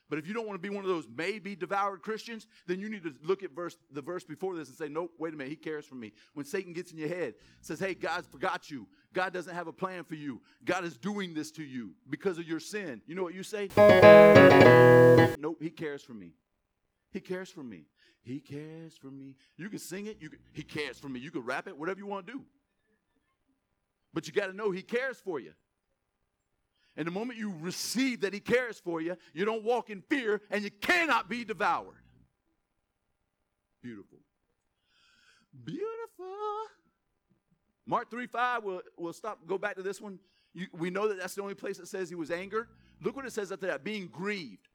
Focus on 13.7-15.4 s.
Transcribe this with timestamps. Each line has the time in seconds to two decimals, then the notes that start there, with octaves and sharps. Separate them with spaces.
13.77 G#3
13.89 F#3
14.02 E3 G#3
14.35 C#3 F#3
14.50 C#3 F#3
14.60 F#3
14.65 B2 E3
15.18 E3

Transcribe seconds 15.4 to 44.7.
Nope, he cares for me. He cares for me. He cares for me. You can sing it. You can, he cares for me. You can rap it, whatever you want to do. But you got to know He cares for you. And the moment you receive that He cares for you, you don't walk in fear and you cannot be devoured. Beautiful. Beautiful. Mark 3 5, we'll, we'll stop, go back to this one. You, we know that that's the only place that says he was angered. Look what it says after that being grieved.